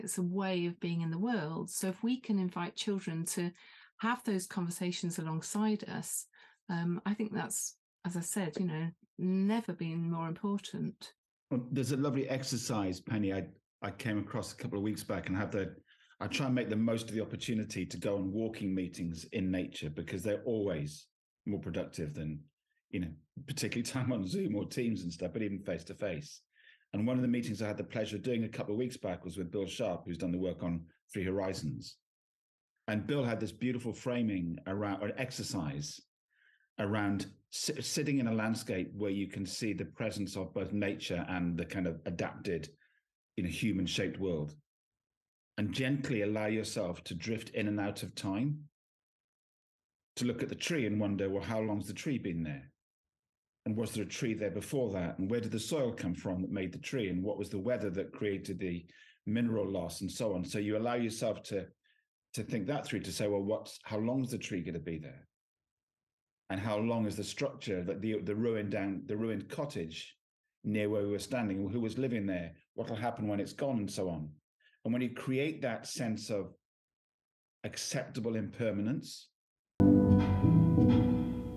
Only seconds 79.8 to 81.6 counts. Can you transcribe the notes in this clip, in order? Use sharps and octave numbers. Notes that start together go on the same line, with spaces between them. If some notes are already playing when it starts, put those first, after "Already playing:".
Already playing: G1 G2 D3 B3
G1
G2 E3
B1 B3